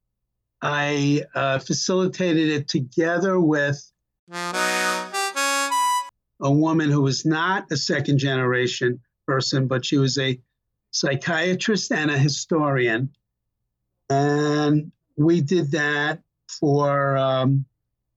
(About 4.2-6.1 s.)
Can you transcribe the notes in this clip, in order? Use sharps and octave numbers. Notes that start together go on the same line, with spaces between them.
F3
F#3 B3 D#4
G4
C#4
B5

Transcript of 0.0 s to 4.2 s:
I uh, facilitated it together with